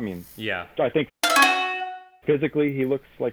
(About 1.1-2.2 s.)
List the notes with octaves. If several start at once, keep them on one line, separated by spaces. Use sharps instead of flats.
F5
E5
C#4
F#4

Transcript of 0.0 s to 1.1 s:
mean, Yeah. I think